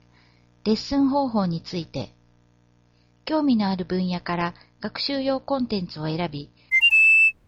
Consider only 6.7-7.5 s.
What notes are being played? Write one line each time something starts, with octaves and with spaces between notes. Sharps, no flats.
C7
F7
E7